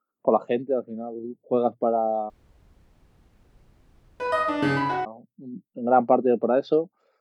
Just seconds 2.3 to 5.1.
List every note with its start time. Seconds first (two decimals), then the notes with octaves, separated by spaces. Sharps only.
4.20 B4
4.32 D#5
4.48 D4
4.62 C#3
4.77 B5
4.89 F#4